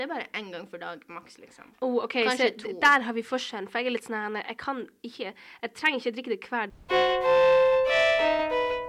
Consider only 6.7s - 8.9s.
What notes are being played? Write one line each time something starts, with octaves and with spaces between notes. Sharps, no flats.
F#4 C5
C5 A5
D5 E5
D#4
B4